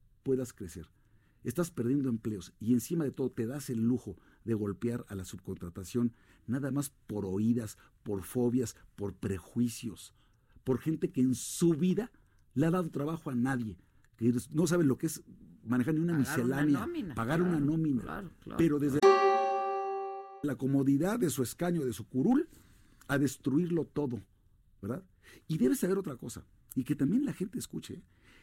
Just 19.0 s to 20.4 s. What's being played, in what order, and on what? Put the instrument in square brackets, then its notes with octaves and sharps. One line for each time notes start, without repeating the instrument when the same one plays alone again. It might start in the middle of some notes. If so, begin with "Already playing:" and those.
[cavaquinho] G4 C#5